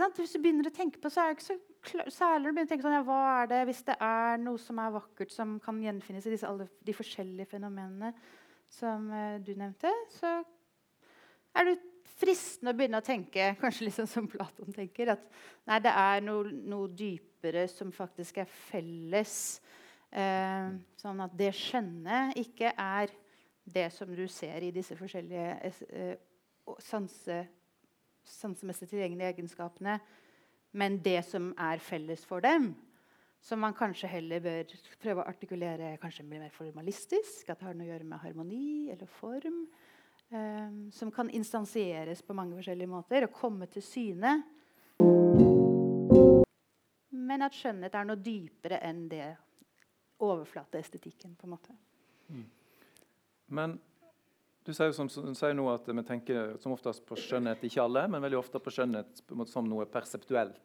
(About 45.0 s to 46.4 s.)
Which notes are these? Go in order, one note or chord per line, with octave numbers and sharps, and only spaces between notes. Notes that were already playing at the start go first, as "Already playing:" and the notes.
Already playing: F3 G#3 D#4
C#3 F#3 A#3 C#4
C2 A#2 F#3 C4